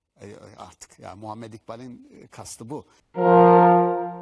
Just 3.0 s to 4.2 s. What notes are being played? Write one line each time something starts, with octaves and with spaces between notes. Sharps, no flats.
F3 A#4